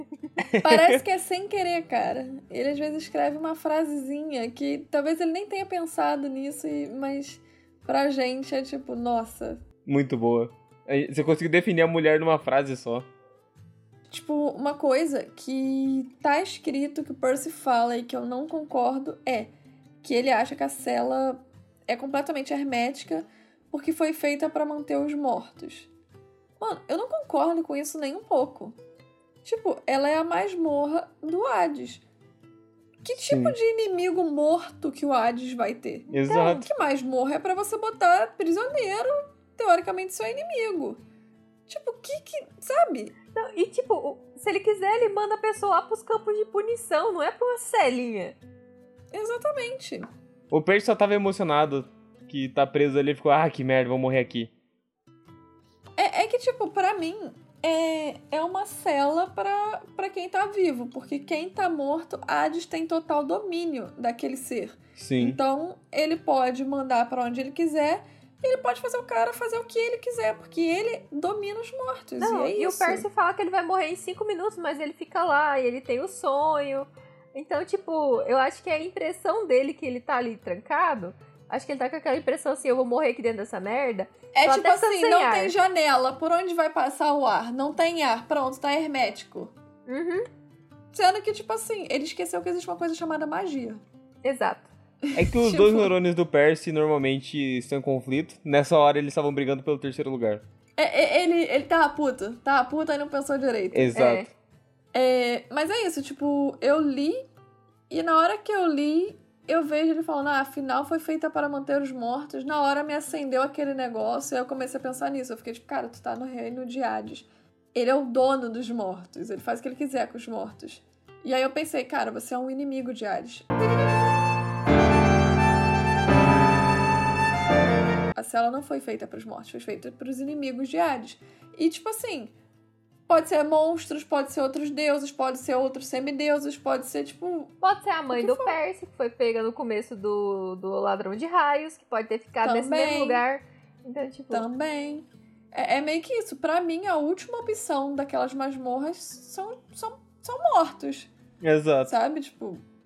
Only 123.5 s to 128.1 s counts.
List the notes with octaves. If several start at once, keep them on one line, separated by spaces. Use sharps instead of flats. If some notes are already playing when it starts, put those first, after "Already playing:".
Already playing: A#1 A#2 F3 A#3 D4
A4
A#4
C#5
A5
E1 D2 D3 A3 D4 F5
G5
A5
G5
A5
G5
A5
G5
F1 F2 C#3 G3 A5
A5
F5
F2 D3 F3 A3 D5
A#4
A#4